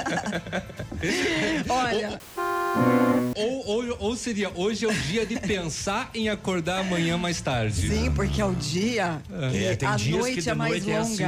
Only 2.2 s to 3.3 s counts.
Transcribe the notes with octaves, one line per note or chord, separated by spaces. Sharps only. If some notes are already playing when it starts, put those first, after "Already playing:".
F4 G4
B2 C4 D4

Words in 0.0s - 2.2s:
Olha.